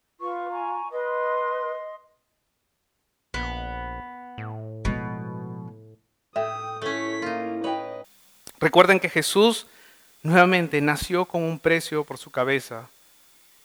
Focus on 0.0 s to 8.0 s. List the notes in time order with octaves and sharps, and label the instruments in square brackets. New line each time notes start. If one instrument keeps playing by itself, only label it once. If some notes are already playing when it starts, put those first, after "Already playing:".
[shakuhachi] F4 [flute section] B4 C#6
[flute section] G#5 A#5 C#6
[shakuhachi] B4 [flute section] D#5 C6 D#6
[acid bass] A#1 [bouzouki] B3
[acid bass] A2
[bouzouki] B2 [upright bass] F3 G#3
[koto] A2 [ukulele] E5 [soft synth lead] G5 [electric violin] D#6
[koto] A3 C#4 [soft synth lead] E4 [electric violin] C#5 B6
[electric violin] A#3 [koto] D#4 F4
[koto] B4 [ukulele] C#5 G5 [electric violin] D#5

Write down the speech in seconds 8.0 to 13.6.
Recuerden que Jesús nuevamente nació con un precio por su cabeza